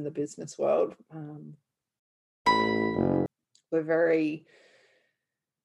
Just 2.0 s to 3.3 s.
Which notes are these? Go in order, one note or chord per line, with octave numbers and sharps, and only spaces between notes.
A1 B5
F#1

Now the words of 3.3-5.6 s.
were very